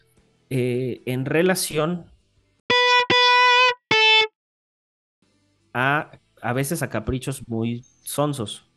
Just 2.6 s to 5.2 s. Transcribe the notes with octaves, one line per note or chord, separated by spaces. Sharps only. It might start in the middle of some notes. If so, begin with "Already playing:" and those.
B4
B4
A4